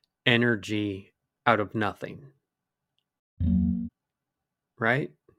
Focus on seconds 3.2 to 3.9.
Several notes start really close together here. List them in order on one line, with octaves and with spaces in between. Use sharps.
E2 F#3 A#3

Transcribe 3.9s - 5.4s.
right?